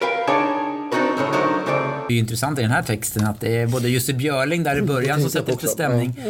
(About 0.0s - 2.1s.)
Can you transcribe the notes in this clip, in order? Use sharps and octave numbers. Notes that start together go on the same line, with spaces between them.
A#4 B4 F5 G5
D4 D#4 G#4 C#5 G5 A5
C4 D4 D#4 F#4 A#4 B4
D2 A2 C#3 C#5
F#3 A3 D4 D#4 A#4 C5
C2 C#3 A3 C5 D5 G5